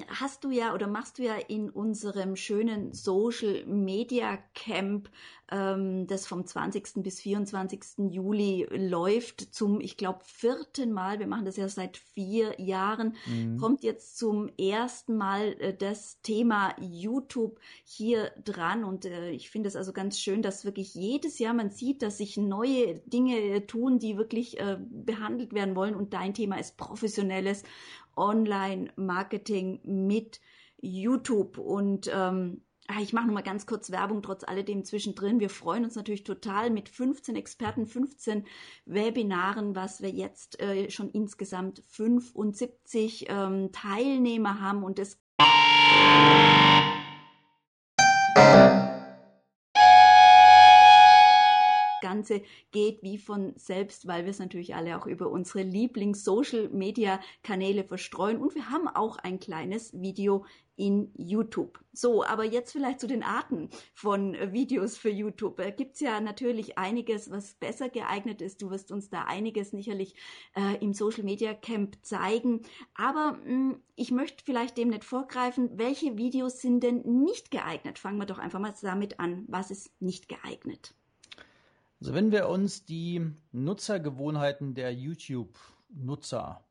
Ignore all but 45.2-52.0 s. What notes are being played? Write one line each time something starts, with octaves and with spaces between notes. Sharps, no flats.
D3 A#4
G5
G#2 C#3
C2
F#5 G#5